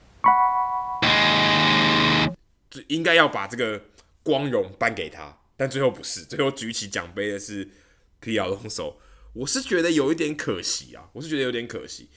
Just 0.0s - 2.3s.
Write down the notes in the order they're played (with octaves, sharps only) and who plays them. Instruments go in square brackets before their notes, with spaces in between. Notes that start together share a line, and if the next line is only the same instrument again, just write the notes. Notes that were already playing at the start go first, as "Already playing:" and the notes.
[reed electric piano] F#5 B5 C#6
[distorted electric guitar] D#2 G#3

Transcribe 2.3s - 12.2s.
最应该要把这个光荣颁给他，但最后不是，最后举起奖杯的是 Pete Alonso。我是觉得有一点可惜啊，我是觉得有点可惜。